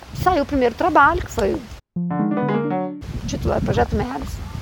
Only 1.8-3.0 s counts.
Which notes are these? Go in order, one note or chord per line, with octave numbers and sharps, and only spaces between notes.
F3
D3
D#3 G#3
D4
B3
D3
G#3
A#3
D4
F#3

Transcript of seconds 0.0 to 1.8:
saiu o primeiro trabalho, que foi